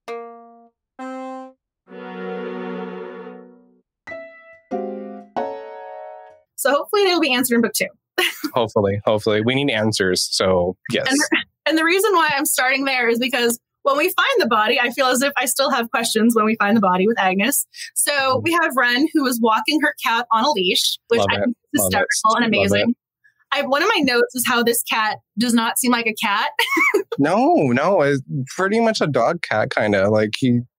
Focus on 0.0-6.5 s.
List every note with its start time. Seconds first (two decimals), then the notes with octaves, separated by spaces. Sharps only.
0.08 A#3
0.99 C4
1.90 F#3 B3 A4 A#4
4.07 E5 B6
4.71 G#3 C4 F#4 G4 F5
5.36 A4 C#5 D#5 F#5 A#5